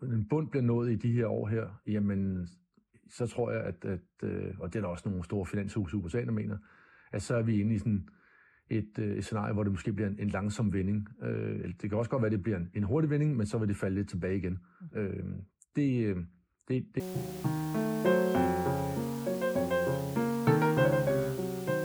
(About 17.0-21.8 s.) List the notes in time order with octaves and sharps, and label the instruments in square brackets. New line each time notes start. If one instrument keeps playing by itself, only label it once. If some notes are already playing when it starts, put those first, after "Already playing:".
Already playing: [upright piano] F#3
D#2
D#3
A3
F#3 C5
F2
C#3
A#3
F#3 C#5
C5
F2 C#5
C5
C#3
A#3
D#3 A4
A#4
C#2 C5
C#5
C5
C3 C#5
F#3
D#3 C5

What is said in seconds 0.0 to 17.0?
en bund bliver nået i de her år her, jamen, så tror jeg, at, at øh, og det er der også nogle store finanshus i USA, der mener, at så er vi inde i sådan et, øh, et scenarie, hvor det måske bliver en, en langsom vending. Øh, det kan også godt være, at det bliver en, en hurtig vending, men så vil det falde lidt tilbage igen. Øh, det, øh, det, det,